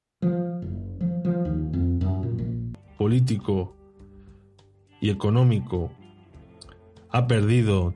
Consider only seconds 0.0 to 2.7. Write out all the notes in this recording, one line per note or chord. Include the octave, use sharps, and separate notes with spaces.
F3
F#1
F3
F3
D#2
F2
F#2
A#2
A#1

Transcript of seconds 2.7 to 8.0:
político y económico ha perdido